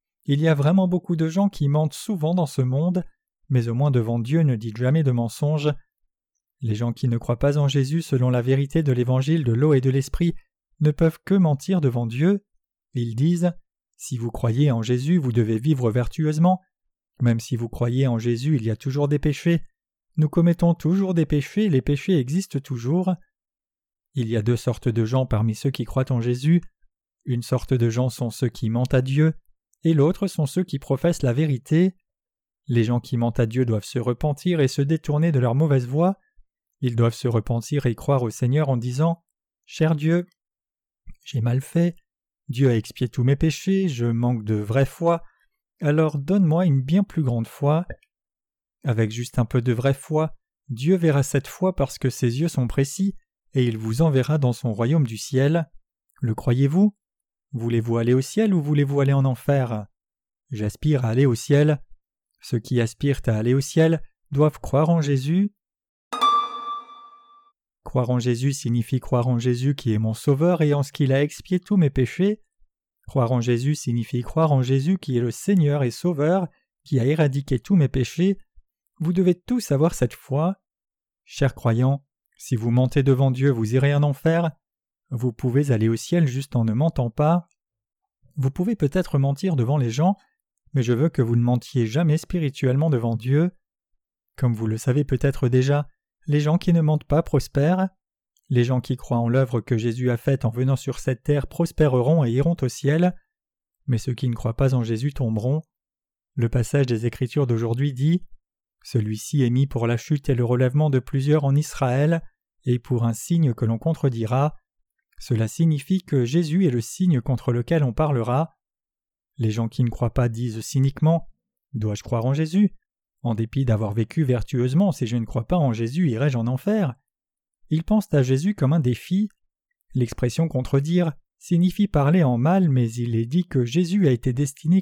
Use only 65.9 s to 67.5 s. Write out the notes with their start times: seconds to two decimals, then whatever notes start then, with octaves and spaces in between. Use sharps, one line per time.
66.13 D#6
66.21 D6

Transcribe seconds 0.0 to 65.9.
Il y a vraiment beaucoup de gens qui mentent souvent dans ce monde, mais au moins devant Dieu ne dites jamais de mensonges. Les gens qui ne croient pas en Jésus selon la vérité de l'évangile de l'eau et de l'esprit ne peuvent que mentir devant Dieu. Ils disent Si vous croyez en Jésus, vous devez vivre vertueusement. Même si vous croyez en Jésus, il y a toujours des péchés. Nous commettons toujours des péchés, les péchés existent toujours. Il y a deux sortes de gens parmi ceux qui croient en Jésus. Une sorte de gens sont ceux qui mentent à Dieu, et l'autre sont ceux qui professent la vérité. Les gens qui mentent à Dieu doivent se repentir et se détourner de leur mauvaise voie. Ils doivent se repentir et croire au Seigneur en disant Cher Dieu, j'ai mal fait, Dieu a expié tous mes péchés, je manque de vraie foi, alors donne-moi une bien plus grande foi. Avec juste un peu de vraie foi, Dieu verra cette foi parce que ses yeux sont précis, et il vous enverra dans son royaume du ciel. Le croyez-vous? Voulez-vous aller au ciel ou voulez-vous aller en enfer? J'aspire à aller au ciel. Ceux qui aspirent à aller au ciel doivent croire en Jésus,